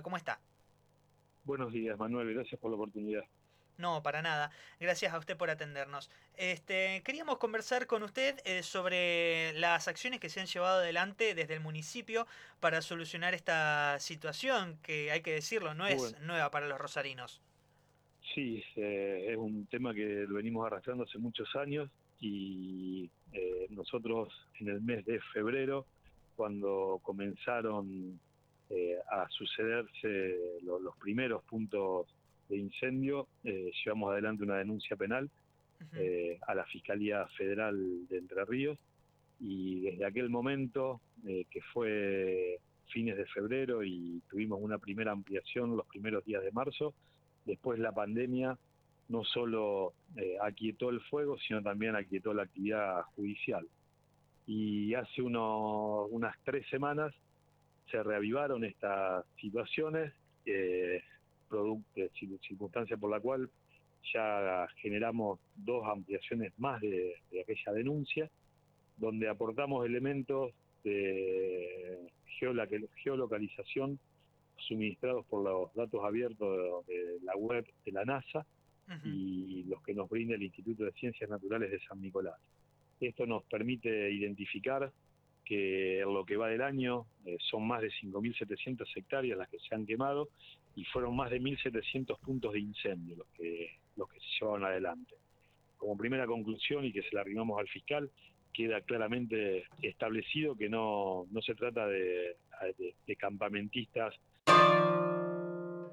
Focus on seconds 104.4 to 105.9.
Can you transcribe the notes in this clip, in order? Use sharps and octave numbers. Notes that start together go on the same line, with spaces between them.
D#3 F3 D5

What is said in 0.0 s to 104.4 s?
¿Cómo está? Buenos días, Manuel. Gracias por la oportunidad. No, para nada. Gracias a usted por atendernos. Este, queríamos conversar con usted eh, sobre las acciones que se han llevado adelante desde el municipio para solucionar esta situación, que hay que decirlo, no es nueva para los rosarinos. Sí, eh, es un tema que lo venimos arrastrando hace muchos años y eh, nosotros en el mes de febrero, cuando comenzaron a sucederse los primeros puntos de incendio, eh, llevamos adelante una denuncia penal eh, a la Fiscalía Federal de Entre Ríos y desde aquel momento, eh, que fue fines de febrero y tuvimos una primera ampliación los primeros días de marzo, después la pandemia no solo aquietó el fuego, sino también aquietó la actividad judicial. Y hace unas tres semanas se reavivaron estas situaciones, producto, circunstancia por la cual ya generamos dos ampliaciones más de, aquella denuncia, donde aportamos elementos de geolocalización suministrados por los datos abiertos de, la web de la NASA y los que nos brinda el Instituto de Ciencias Naturales de San Nicolás. Esto nos permite identificar que en lo que va del año eh, son más de 5.700 hectáreas las que se han quemado y fueron más de 1.700 puntos de incendio los que, los que se llevaron adelante. Como primera conclusión, y que se la arrimamos al fiscal, queda claramente establecido que no, no se trata de, de, campamentistas